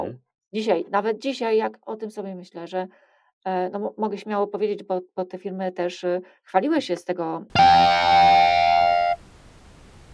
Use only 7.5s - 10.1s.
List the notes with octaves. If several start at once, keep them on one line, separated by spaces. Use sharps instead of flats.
F5 G5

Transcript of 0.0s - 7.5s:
Mhm. Dzisiaj, nawet dzisiaj, jak o tym sobie myślę, że e, no, mogę śmiało powiedzieć, bo, bo, te firmy też y, chwaliły się z tego